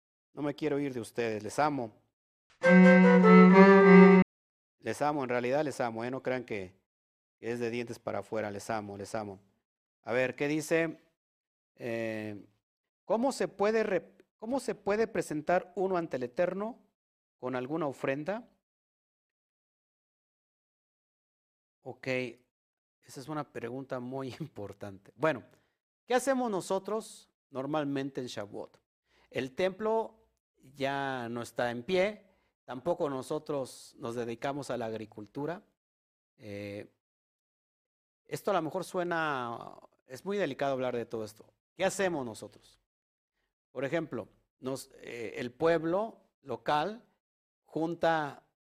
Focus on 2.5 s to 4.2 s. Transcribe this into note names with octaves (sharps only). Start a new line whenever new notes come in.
F#3 C5
C5
B4
F#3 A4
G3 G4
F#3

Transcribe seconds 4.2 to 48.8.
Les amo, en realidad les amo. ¿eh? No crean que es de dientes para afuera. Les amo, les amo. A ver, ¿qué dice? Eh, ¿cómo, se puede ¿Cómo se puede presentar uno ante el Eterno con alguna ofrenda? Ok, esa es una pregunta muy importante. Bueno, ¿qué hacemos nosotros normalmente en Shavuot? El templo ya no está en pie, tampoco nosotros nos dedicamos a la agricultura. Eh, esto a lo mejor suena, es muy delicado hablar de todo esto. ¿Qué hacemos nosotros? Por ejemplo, eh, el pueblo local junta